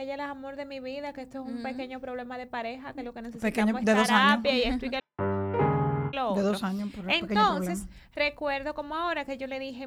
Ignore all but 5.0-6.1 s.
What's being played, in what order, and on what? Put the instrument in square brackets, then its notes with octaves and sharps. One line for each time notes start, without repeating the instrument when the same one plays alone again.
[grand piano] G2 G3
A#4
D#2 C#3 G#3 G#4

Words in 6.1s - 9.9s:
lo De otro. dos años, pequeño Entonces, recuerdo como ahora que yo le dije,